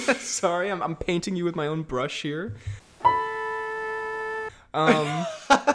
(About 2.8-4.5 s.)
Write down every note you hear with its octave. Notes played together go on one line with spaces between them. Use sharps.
A4 B5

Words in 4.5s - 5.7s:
Um,